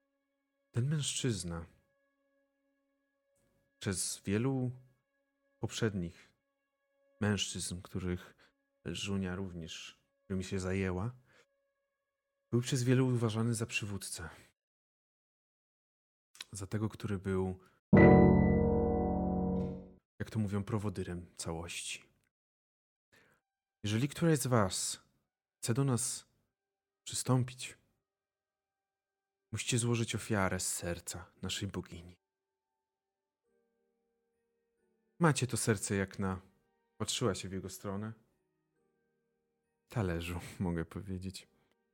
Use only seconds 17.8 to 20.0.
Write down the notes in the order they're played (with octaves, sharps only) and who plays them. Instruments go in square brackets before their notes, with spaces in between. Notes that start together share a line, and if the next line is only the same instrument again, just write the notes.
[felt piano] F#1 D2 E4 F#4 D5 B6